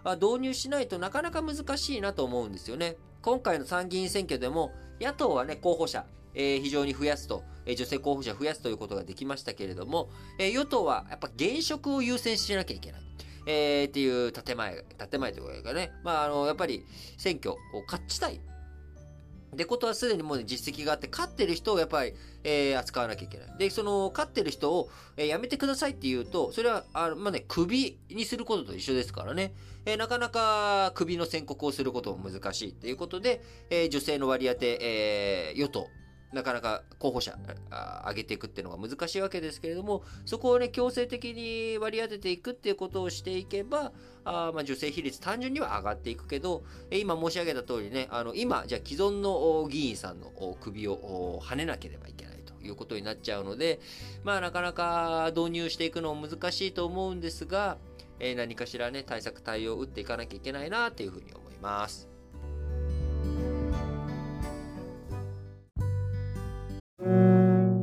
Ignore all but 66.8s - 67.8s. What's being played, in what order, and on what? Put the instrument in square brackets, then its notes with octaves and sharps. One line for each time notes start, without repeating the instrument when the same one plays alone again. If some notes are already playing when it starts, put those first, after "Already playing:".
[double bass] A#2 F#3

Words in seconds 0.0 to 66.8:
導入しないとなかなか難しいなと思うんですよね。今回の参議院選挙でも、野党はね、候補者、えー、非常に増やすと、えー、女性候補者増やすということができましたけれども、えー、与党はやっぱ現職を優先しなきゃいけない。えー、っていう建前、建前というかね、まあ、あの、やっぱり選挙を勝ちたい。でことはすでにもう、ね、実績があって、勝ってる人をやっぱり、えー、扱わなきゃいけない。で、その、勝ってる人を、えー、やめてくださいって言うと、それは、あまあね、首にすることと一緒ですからね。えー、なかなか首の宣告をすることも難しいっていうことで、えー、女性の割り当て、えー、与党、なかなか候補者上げていくっていうのが難しいわけですけれども、そこをね、強制的に割り当てていくっていうことをしていけば、あまあ女性比率単純には上がっていくけど、今申し上げた通りね、あの、今、じゃあ既存の議員さんの首を跳ねなければいけないということになっちゃうので、まあなかなか導入していくのも難しいと思うんですが、え何かしらね、対策対応を打っていかなきゃいけないなっていうふうに思います。